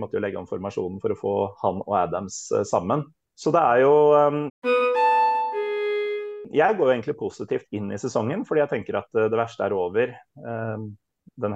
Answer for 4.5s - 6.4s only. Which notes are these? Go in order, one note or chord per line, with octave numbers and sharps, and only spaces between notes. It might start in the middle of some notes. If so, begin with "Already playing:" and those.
B3 D#6
A5
G#4